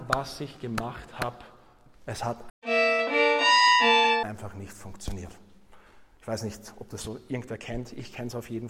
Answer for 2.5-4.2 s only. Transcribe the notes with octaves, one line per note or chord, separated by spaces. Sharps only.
A#3 E5
D4 A#4
A#5 B5
A#3 A5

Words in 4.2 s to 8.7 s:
einfach nicht funktioniert. Ich weiß nicht, ob das so irgendwer kennt, ich kenne es auf jeden